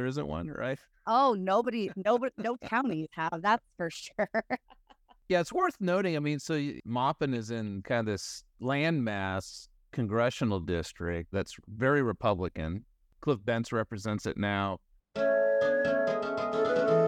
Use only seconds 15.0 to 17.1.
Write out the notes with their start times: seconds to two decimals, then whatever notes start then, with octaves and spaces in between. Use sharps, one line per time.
15.16 A3 C#4 C#5
15.61 B3 D4
15.85 A3 C#4
16.07 G#3 B3
16.22 A3 C#4
16.37 G#3 B3
16.53 C#4 E4 A4
16.65 B3 D4 B4
16.76 A3 C#4
16.84 E3 G#3 A4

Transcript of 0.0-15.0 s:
isn't one, right? oh, nobody, nobody, no counties have, that's for sure. Yeah, it's worth noting. I mean, so Maupin is in kind of this landmass congressional district that's very Republican, Cliff Bentz represents it now.